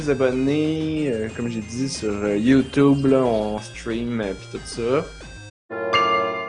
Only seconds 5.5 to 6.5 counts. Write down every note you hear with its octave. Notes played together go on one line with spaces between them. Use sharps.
F#2 A2 F4
D6 C7 F7